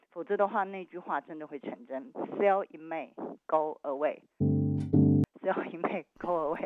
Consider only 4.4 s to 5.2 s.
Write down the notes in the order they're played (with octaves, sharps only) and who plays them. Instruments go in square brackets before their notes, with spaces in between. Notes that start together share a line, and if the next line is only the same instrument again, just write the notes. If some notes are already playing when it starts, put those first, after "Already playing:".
Already playing: [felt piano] G2 D3 A3 C4
G2 D3 A3 C4